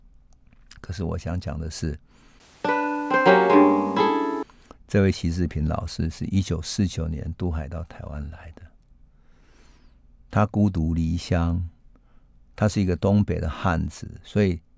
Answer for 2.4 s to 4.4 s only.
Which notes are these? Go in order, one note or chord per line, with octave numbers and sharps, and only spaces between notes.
D4 B4
C4 C5
F#3 A#3 C#4 G4
G2 G#3
E4 G#4 A4